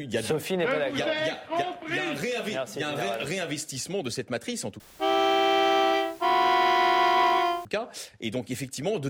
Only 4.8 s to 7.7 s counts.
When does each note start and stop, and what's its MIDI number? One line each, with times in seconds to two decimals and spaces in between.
5.02 6.11 64
5.02 6.11 67
6.22 7.60 65
6.22 7.60 66
6.22 7.60 83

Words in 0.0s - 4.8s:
Y a Sophie n'est pas Il y a, un, réinvestissement de cette matrice, en tout